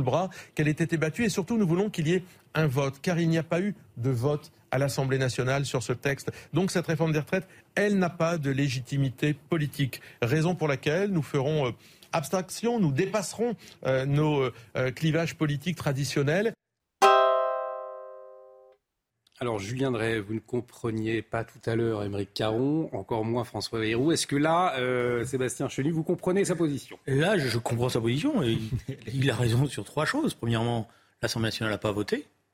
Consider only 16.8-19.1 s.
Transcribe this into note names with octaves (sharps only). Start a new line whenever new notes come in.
G4 C5 D#5 E5